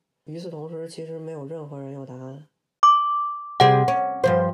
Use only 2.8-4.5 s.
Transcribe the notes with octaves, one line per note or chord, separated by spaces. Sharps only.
D6
C3 G3 G#4 F#5
C#4
G2 F3 C5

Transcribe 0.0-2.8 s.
与此同时，其实没有任何人有答案。